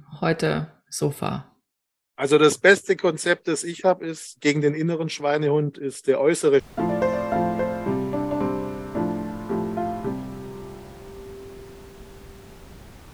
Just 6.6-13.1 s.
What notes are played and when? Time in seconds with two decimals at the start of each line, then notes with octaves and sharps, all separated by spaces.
6.77 A2 F3 F5
6.89 D5
7.02 C5
7.13 D5
7.32 A2 F3 F5
7.59 C5
7.86 C3 G3
8.13 D4
8.31 D4
8.40 C3 G3 C4
8.95 A2 F3 D4
9.49 A2 F3 G4
9.77 F4
10.04 C3 G3 G4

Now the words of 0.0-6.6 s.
heute Sofa? Also das beste Konzept, das ich habe, ist gegen den inneren Schweinehund, ist der äußere